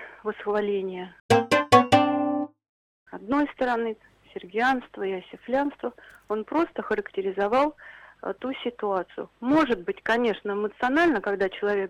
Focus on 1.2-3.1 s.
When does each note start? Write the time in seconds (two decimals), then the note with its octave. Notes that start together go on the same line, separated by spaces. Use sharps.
1.30 A#3 C4
1.52 C4 D4
1.72 B3 C#4
1.92 C4 D4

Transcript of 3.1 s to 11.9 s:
одной стороны, сергианства и осифлянства, он просто характеризовал а, ту ситуацию. Может быть, конечно, эмоционально, когда человек